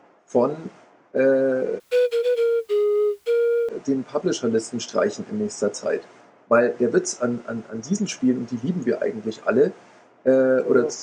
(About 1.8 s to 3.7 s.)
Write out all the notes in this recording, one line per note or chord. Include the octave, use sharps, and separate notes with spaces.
B4
A#4
B4
A#4
G#4
A#4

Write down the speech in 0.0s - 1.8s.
von äh,